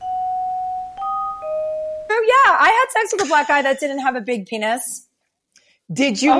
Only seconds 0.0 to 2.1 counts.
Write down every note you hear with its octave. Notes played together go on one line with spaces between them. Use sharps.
F#5
G5 D#6
D#5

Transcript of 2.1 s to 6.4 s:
Yeah, I had sex with a black guy that didn't have a big penis. Did you oh.